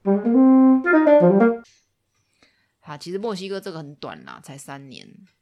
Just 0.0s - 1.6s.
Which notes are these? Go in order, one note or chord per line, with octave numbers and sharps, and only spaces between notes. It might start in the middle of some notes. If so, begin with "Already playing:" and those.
G3
G#3
A#3
C4
F4
D#4
D4
F3
G3
A#3